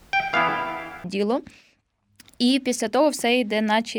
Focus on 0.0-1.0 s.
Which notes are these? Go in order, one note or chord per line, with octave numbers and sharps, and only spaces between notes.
G5
E3 B3 E4 F5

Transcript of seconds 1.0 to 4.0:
діло. І після того все йде, наче